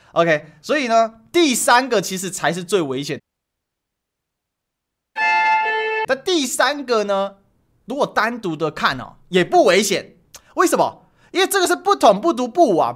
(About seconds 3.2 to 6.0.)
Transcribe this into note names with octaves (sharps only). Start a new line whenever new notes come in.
F5 A5
A4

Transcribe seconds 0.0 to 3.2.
OK，所以呢，第三个其实才是最危险。